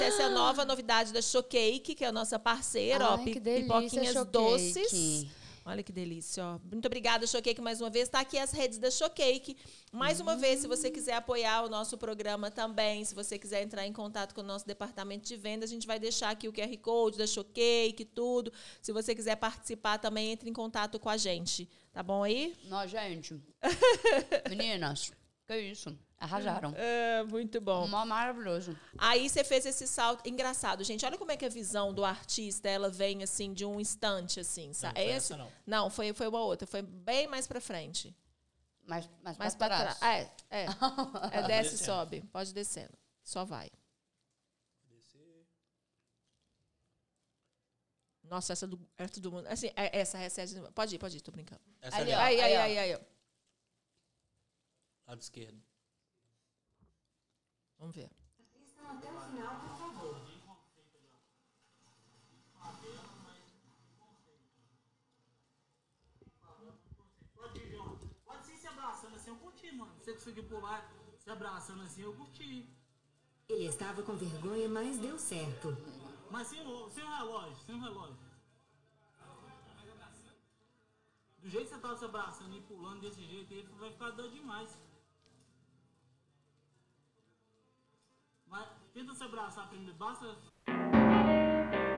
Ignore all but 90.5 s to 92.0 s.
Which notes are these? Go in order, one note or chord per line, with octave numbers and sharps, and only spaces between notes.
F2 B2
C2 A2
F#3 D4 G#4
D#4
C3 G3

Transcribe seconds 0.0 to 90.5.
Essa é a nova novidade da Showcake, que é a nossa parceira, ó. Ai, pi- que delícia, pipoquinhas Showcake. doces. Olha que delícia, ó. Muito obrigada, Showcake, mais uma vez. Está aqui as redes da Showcake. Mais uma vez, se você quiser apoiar o nosso programa também, se você quiser entrar em contato com o nosso departamento de venda, a gente vai deixar aqui o QR Code da Showcake, tudo. Se você quiser participar também, entre em contato com a gente. Tá bom aí? Não, gente. Meninas, que isso? Arrasaram. É, muito bom. Mó maravilhoso. Aí você fez esse salto. Engraçado, gente. Olha como é que a visão do artista ela vem assim de um instante, assim. Sabe? foi É essa, esse? não. foi, foi uma outra. Foi bem mais pra frente. Mais, mais, Mais pra pra trás. trás. É, é. É desce e sobe. Pode descendo. Só vai. Nossa, essa do, essa do mundo. Assim, é- essa, essa, essa. Pode ir, pode ir, tô brincando. Essa Ali, ali, ó. ó, Aí, aí, ó. aí, aí. Lado esquerdo. Vamos ver. Assistam até o final, por favor. Pode ir, João. Pode sim se abraçando assim, eu curti, mano. Você conseguiu pular se abraçando assim, eu curti. Ele estava com vergonha, mas deu certo. Mas sem o, sem o relógio, sem o relógio. Do jeito que você tava se abraçando e pulando desse jeito aí, vai ficar doido demais. Mas tenta se abraçar primeiro, basta